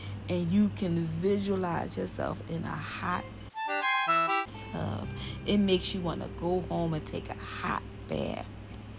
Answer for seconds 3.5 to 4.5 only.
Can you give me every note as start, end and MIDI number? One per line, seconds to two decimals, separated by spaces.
3.56 3.67 81
3.68 3.81 62
3.68 3.81 67
3.82 4.04 79
3.82 4.04 80
3.82 4.04 84
4.08 4.24 52
4.08 4.24 76
4.28 4.40 64
4.28 4.40 67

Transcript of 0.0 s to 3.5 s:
and you can visualize yourself in a hot